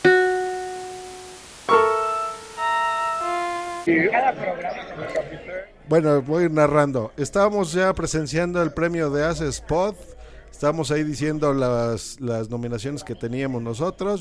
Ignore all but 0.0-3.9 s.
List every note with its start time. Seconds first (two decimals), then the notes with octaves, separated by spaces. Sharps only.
0.05 F#4
1.69 A4 A#4 E5 C#6
2.59 E5 A#5
3.22 F4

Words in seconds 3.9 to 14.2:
En cada programa, Bueno, voy a ir narrando. Estábamos ya presenciando el premio de Ace Spot. Estábamos ahí diciendo las, las nominaciones que teníamos nosotros.